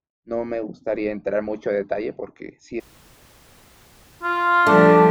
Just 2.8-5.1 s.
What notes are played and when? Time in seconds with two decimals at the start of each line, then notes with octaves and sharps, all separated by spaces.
4.23 F4
4.67 F3 G3 A3 D4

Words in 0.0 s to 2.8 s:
no me gustaría entrar mucho a detalle porque sí